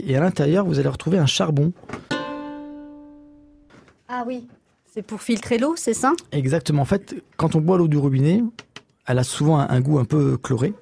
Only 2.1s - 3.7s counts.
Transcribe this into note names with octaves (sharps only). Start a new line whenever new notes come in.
D4 C5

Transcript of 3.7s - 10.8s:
Ah oui. C'est pour filtrer l'eau, c'est ça? Exactement. En fait, quand on boit l'eau du robinet, elle a souvent un, un goût un peu chloré.